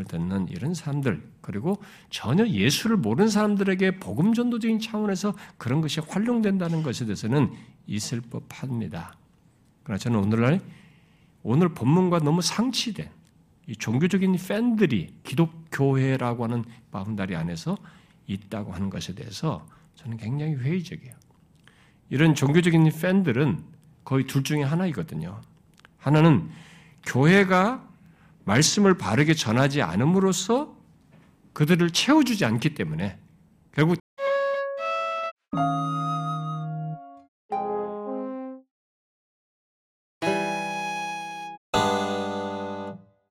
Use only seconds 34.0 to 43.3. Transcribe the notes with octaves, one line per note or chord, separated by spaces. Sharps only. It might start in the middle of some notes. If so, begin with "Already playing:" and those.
C#5
E5
D#3 C#4 F5 D#6
C2 F2 G#3 G#4 G5
C4
E3 G3 G#5
G2 G#3 B3 D4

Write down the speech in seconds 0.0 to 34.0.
듣는 이런 사람들, 그리고 전혀 예수를 모르는 사람들에게 복음 전도적인 차원에서 그런 것이 활용된다는 것에 대해서는 있을 법합니다. 그러나 저는 오늘날 오늘 본문과 너무 상치된 이 종교적인 팬들이 기독교회라고 하는 바운다리 안에서 있다고 하는 것에 대해서 저는 굉장히 회의적이에요. 이런 종교적인 팬들은 거의 둘 중에 하나이거든요. 하나는 교회가 말씀을 바르게 전하지 않음으로써 그들을 채워주지 않기 때문에 결국